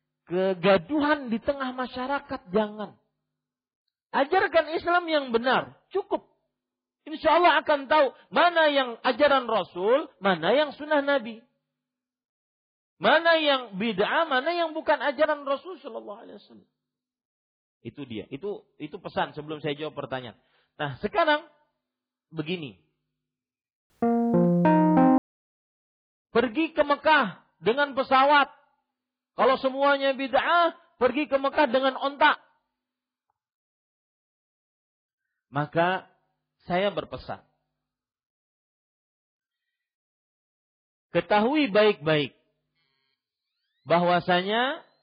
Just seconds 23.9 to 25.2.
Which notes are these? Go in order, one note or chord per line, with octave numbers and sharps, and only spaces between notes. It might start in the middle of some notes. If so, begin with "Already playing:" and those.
A#3
F3
D#4
C4